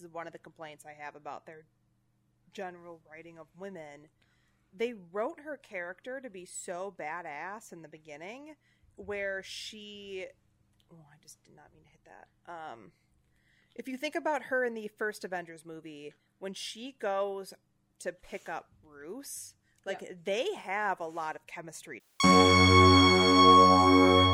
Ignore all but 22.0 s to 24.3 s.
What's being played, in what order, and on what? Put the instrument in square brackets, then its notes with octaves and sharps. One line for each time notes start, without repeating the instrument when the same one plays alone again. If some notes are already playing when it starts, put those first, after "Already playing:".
[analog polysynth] F#2 C#6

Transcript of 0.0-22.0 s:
is one of the complaints I have about their general writing of women, they wrote her character to be so badass in the beginning where she oh, I just did not mean to hit that. Um if you think about her in the first Avengers movie, when she goes to pick up Bruce, like Yeah. they have a lot of chemistry